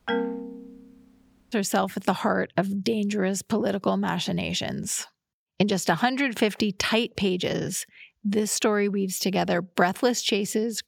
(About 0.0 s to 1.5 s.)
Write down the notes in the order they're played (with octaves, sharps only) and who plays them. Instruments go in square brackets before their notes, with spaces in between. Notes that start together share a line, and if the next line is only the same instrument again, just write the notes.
[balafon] G3 A#3 C4 A#4